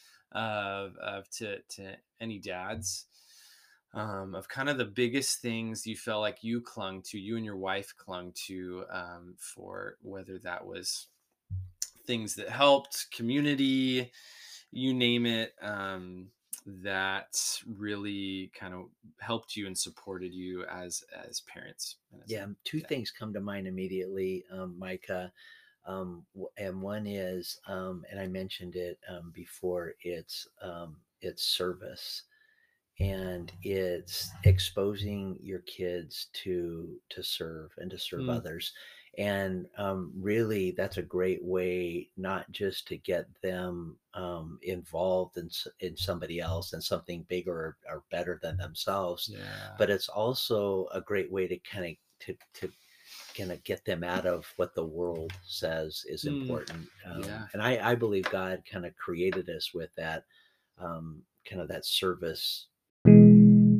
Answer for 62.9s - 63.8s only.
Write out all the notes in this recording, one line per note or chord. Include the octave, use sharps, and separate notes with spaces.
B2 E3 G#3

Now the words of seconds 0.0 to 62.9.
of, of to, to any dads um, of kind of the biggest things you felt like you clung to, you and your wife clung to um, for whether that was things that helped, community, you name it, um, that really kind of helped you and supported you as as parents. as Yeah, two yeah. things come to mind immediately, um, Micah. Um, and one is, um, and I mentioned it um, before. It's um, it's service, and it's exposing your kids to to serve and to serve Mm. others. And um, really, that's a great way not just to get them um, involved in in somebody else and something bigger or, or better than themselves, Yeah. but it's also a great way to kind of to to kind of get them out of what the world says is Mm, important. Um, yeah. And I, I believe God kind of created us with that um, kind of that service